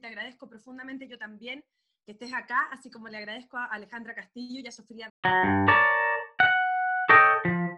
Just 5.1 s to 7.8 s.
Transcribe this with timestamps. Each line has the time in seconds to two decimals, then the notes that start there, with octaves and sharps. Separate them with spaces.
5.25 F#3
5.43 G2
5.68 A#4 C#5 D5 A5
6.40 F#5
7.09 A4 C#5 D#5 G5
7.45 F3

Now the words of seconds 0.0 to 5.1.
te agradezco profundamente yo también que estés acá, así como le agradezco a Alejandra Castillo y a Sofía